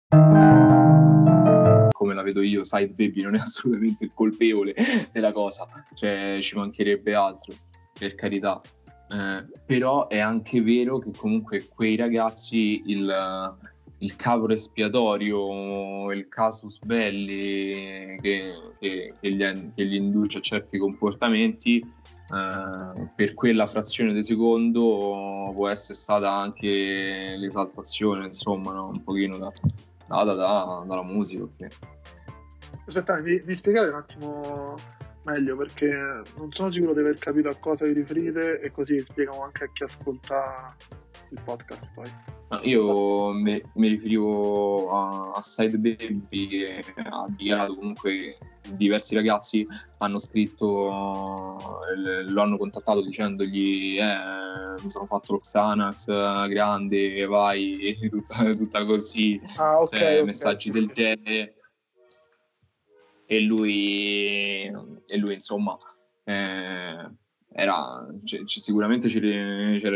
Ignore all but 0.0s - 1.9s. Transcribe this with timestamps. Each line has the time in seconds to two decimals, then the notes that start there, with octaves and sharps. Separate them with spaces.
0.12 D#3 E5
0.31 G#3 G5
0.40 F#5
0.50 C3 G5
0.69 C3 F5
0.88 D#3
1.07 G#3
1.26 F3 E5
1.46 A3 D#5
1.64 A2 E5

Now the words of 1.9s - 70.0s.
come la vedo io Side Baby non è assolutamente il colpevole della cosa cioè ci mancherebbe altro per carità eh, però è anche vero che comunque quei ragazzi il, il capo espiatorio, il casus belli che, che, che, gli, che gli, induce a certi comportamenti, eh, per quella frazione di secondo può essere stata anche l'esaltazione, insomma, no? un pochino da, data da, dalla musica. Okay. Aspetta, mi, mi spiegate un attimo meglio perché non sono sicuro di aver capito a cosa vi riferite e così spieghiamo anche a chi ascolta il podcast poi. io mi, mi, riferivo a, a Side Baby che ha dichiarato comunque diversi ragazzi hanno scritto lo hanno contattato dicendogli eh, mi sono fatto lo Xanax grande vai tutta, tutta così. Ah, okay, cioè, okay, messaggi sì, del genere e lui, e lui insomma eh, era, c- sicuramente c'era,